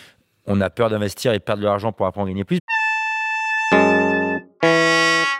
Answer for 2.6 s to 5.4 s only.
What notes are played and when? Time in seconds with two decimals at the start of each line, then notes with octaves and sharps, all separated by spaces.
2.71 A5
3.72 F#2 G#3
4.63 E3 C#4